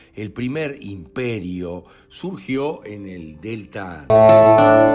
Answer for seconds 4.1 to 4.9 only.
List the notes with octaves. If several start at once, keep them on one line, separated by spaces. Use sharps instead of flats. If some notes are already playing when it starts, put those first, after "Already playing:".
Already playing: A2 A3
A4
A2
D4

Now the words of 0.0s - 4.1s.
el primer imperio surgió en el delta